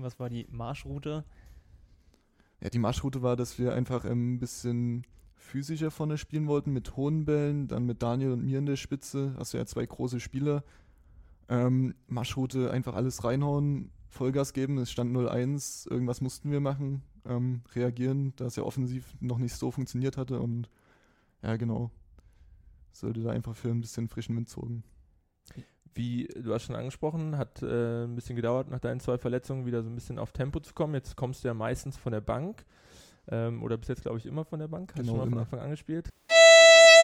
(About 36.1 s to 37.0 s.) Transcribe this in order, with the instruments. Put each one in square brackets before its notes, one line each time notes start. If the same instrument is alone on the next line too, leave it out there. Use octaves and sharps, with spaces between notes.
[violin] E5